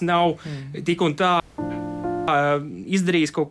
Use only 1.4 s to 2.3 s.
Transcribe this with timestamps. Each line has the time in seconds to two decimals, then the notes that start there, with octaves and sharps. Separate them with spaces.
1.58 A2 F3 D4
2.04 F4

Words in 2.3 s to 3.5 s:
eh, izdarījis kaut